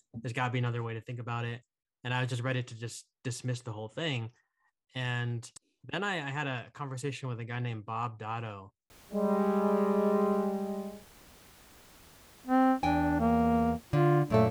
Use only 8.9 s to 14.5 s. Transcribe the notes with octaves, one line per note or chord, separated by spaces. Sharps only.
G3 G#3
C4
E2 D4 G5 G#5
A#3
D3 F4
F#2 A#2 A3 A4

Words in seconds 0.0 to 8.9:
Mm-hmm. There's got to be another way to think about it. And I was just ready to just dismiss the whole thing. And then I, I had a conversation with a guy named Bob Dotto